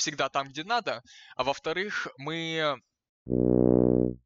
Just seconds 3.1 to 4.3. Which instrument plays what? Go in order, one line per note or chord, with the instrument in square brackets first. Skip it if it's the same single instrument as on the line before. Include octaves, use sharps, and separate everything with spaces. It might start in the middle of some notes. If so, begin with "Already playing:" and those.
[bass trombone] B1